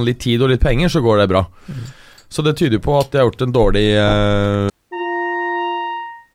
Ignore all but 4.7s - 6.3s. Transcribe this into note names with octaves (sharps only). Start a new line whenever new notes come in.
F4 A#5